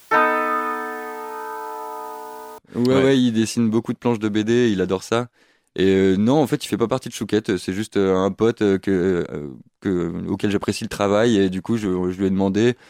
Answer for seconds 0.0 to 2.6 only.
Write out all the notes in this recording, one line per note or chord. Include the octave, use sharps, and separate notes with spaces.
B3 D#4 A4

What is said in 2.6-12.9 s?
Ouais, ouais, il dessine beaucoup de planches de BD, il adore ça. Et euh, non, en fait, il fait pas partie de Chouquette, c'est juste un pote que, euh, que, auquel j'apprécie le travail et du coup, je, je lui ai demandé.